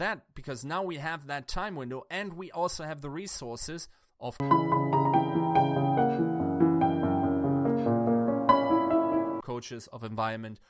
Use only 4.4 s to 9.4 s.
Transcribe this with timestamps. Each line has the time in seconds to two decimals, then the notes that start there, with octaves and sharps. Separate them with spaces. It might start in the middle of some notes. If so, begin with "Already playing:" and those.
Already playing: C#3 B5
4.51 E3 B5
4.72 C#3 B5
4.93 C#3 A#5
5.05 A#5
5.14 E3 G5
5.35 E3
5.55 C#3 G5
5.76 C#3
5.97 A#3 F#5
6.19 E3
6.39 F#2
6.60 E3
6.81 F#2 G5
7.03 F#2
7.23 F#2
7.44 C#3
7.65 A#3
7.86 A#2
8.07 A#3
8.28 C#4
8.49 C#4 B5
8.70 E4
8.90 E4 E5
9.12 E4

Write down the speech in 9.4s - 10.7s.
coaches, of environment.